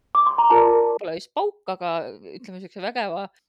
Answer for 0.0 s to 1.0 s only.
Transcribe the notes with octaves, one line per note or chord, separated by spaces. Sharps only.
D6
C6
A#5
F4 A#4 D5 A5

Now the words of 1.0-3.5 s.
pole just pauk, aga ütleme niisuguse vägeva,